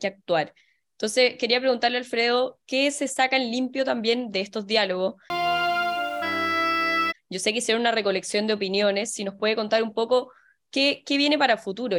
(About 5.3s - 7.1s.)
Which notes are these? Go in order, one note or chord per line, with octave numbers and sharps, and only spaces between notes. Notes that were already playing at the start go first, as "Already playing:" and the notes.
Already playing: E2 F4 F5
B3
A2
D4
G2 E4 E5
G2
G2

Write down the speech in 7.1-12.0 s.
Yo sé que hicieron una recolección de opiniones, si nos puede contar un poco qué, qué viene para futuro.